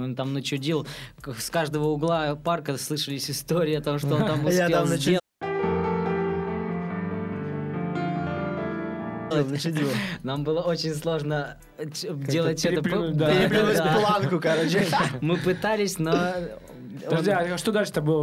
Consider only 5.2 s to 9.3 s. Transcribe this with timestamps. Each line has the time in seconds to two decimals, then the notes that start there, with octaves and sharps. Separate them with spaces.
5.41 E3 G4
5.59 A#4
5.63 F2 A4
5.84 A3 A4
6.05 E3 G4
6.26 E2
6.47 A3
6.69 F3
6.90 G2
7.11 A3
7.32 D3
7.52 A3
7.74 F3
7.95 D3 F4
8.16 F2
8.27 D4
8.37 G3
8.57 A3 E4
8.79 A3
9.00 A#2